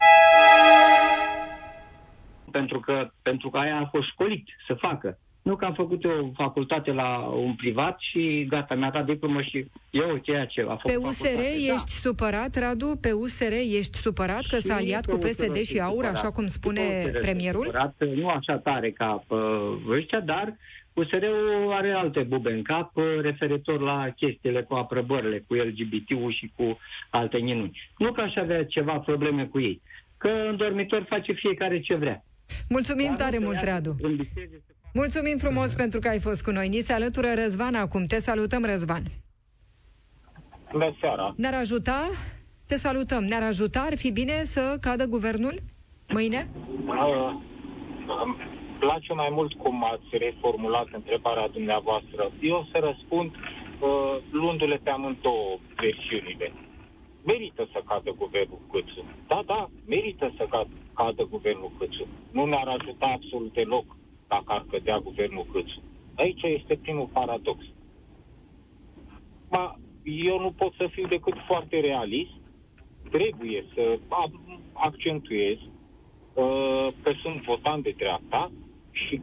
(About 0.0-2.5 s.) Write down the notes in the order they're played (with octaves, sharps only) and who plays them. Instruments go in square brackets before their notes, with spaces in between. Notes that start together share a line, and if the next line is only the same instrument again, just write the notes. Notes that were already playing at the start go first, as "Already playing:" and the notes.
Already playing: [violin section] E5 G#5
D#4 G#4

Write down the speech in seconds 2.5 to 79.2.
pentru că, pentru că aia a fost școlit să facă, nu că am făcut o facultate la un privat și gata, mi-a dat diplomă și eu ceea ce a făcut Pe USR facultate, da. ești da. supărat, Radu? Pe USR ești supărat că s-a aliat cu PSD și AUR, supărat. așa cum spune premierul? Supărat, nu așa tare ca uh, ăștia, dar USR-ul are alte bube în cap referitor la chestiile cu aprăbările, cu LGBT-ul și cu alte minuni. Nu că aș avea ceva probleme cu ei, că în dormitor face fiecare ce vrea. Mulțumim dar tare mult, Radu! Mulțumim frumos pentru că ai fost cu noi. Ni se alătură Răzvan acum. Te salutăm, Răzvan. Bună seara. Ne-ar ajuta? Te salutăm. Ne-ar ajuta? Ar fi bine să cadă guvernul mâine? Uh, îmi place mai mult cum ați reformulat întrebarea dumneavoastră. Eu o să răspund uh, luându-le pe amândouă versiunile. Merită să cadă guvernul Câțu. Da, da, merită să cadă, cadă guvernul Câțu. Nu ne-ar ajuta absolut deloc dacă ar cădea guvernul Câțu. Aici este primul paradox. Ma, eu nu pot să fiu decât foarte realist. Trebuie să accentuez uh, că sunt votant de dreapta și